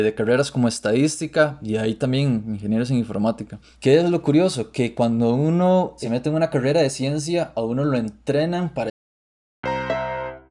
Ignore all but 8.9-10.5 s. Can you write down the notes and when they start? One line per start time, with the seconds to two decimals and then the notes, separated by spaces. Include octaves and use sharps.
9.63 C2 C5 A#5
9.90 E5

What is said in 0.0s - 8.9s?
de carreras como estadística y hay también ingenieros en informática. ¿Qué es lo curioso? Que cuando uno se mete en una carrera de ciencia, a uno lo entrenan para